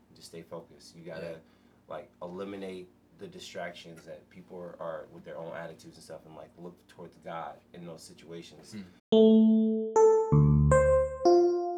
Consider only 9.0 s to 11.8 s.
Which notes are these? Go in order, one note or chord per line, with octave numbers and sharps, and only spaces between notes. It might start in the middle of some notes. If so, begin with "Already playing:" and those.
A3
A4
D2
C5
F4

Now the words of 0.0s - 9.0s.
Just stay focused. You gotta Yeah. like eliminate the distractions that people are, are with their own attitudes and stuff, and like look towards God in those situations." Hmm.